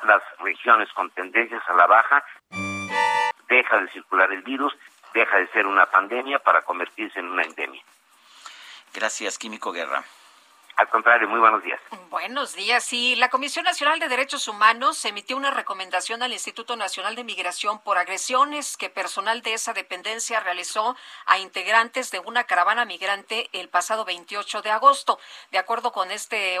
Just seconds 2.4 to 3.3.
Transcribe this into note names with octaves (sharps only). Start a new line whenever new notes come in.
G2 D6
B4 D5 A5 A#5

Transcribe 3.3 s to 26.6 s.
deja de circular el virus, deja de ser una pandemia para convertirse en una endemia. Gracias, Químico Guerra. Al contrario, muy buenos días. Buenos días. Sí, la Comisión Nacional de Derechos Humanos emitió una recomendación al Instituto Nacional de Migración por agresiones que personal de esa dependencia realizó a integrantes de una caravana migrante el pasado 28 de agosto. De acuerdo con este